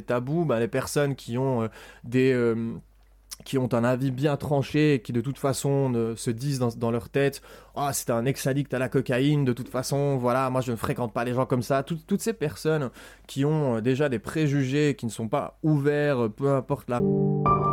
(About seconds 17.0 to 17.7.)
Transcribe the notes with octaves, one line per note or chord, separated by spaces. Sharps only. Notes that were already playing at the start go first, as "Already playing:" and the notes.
Already playing: D3 G3
D6